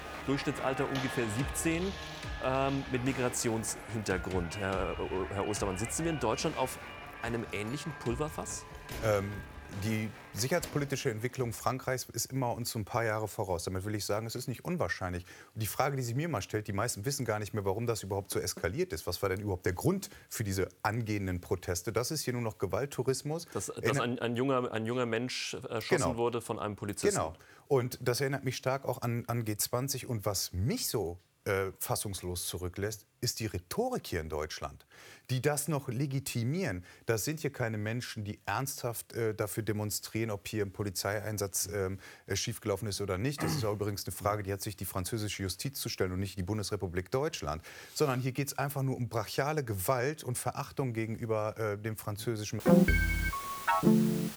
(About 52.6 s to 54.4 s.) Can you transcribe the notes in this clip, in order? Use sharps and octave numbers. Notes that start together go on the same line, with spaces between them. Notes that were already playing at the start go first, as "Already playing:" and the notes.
F3 G3 C4 F#4
G1 E2 G6 C#7
C#6
E5 F#5 G#5 A#5 C#6 E6
D3 F3 A3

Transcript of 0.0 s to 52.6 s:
Durchschnittsalter ungefähr 17, ähm, mit Migrationshintergrund. Herr, Herr Ostermann, sitzen wir in Deutschland auf einem ähnlichen Pulverfass? Ähm, die sicherheitspolitische Entwicklung Frankreichs ist immer uns so ein paar Jahre voraus. Damit will ich sagen, es ist nicht unwahrscheinlich. Und die Frage, die sich mir mal stellt, die meisten wissen gar nicht mehr, warum das überhaupt so eskaliert ist. Was war denn überhaupt der Grund für diese angehenden Proteste? Das ist hier nur noch Gewalttourismus. Dass, dass ein, ein, junger, ein junger Mensch erschossen Genau. wurde von einem Polizisten. Genau. Und das erinnert mich stark auch an, an G20. Und was mich so äh, fassungslos zurücklässt, ist die Rhetorik hier in Deutschland, die das noch legitimieren. Das sind hier keine Menschen, die ernsthaft äh, dafür demonstrieren, ob hier ein Polizeieinsatz ähm, äh, schiefgelaufen ist oder nicht. Das ist auch übrigens eine Frage, die hat sich die französische Justiz zu stellen und nicht die Bundesrepublik Deutschland. Sondern hier geht es einfach nur um brachiale Gewalt und Verachtung gegenüber äh, dem französischen